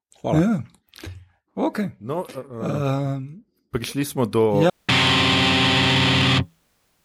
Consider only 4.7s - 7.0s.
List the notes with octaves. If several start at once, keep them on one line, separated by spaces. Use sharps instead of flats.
F#2 C3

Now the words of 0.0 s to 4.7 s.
Hvala. Ja. Okay. No, uh, uh, prišli smo do Ja.